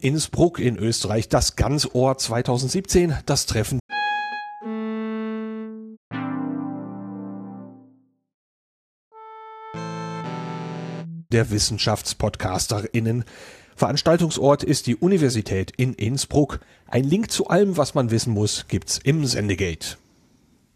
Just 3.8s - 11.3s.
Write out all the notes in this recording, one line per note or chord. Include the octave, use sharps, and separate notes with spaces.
G#5
A3
A#2 E3 G3 C4 D4
A4
A2 E3 C5 C7
B2 D3 G3